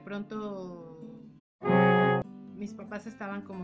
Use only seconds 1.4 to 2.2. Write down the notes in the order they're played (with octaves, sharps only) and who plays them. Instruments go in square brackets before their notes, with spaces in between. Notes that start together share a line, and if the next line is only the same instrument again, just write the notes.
[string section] C3 F#3 [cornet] G#4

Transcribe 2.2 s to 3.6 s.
mis papás estaban como